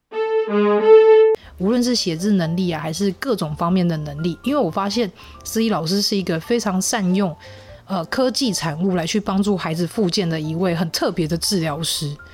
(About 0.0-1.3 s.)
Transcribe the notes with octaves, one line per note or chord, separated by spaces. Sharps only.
A4
G#3
A4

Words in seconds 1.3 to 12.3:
无论是写字能力啊，还是各种方面的能力。因为我发现思怡老师是一个非常善用呃科技产物来去帮助孩子复健的一位很特别的治疗师。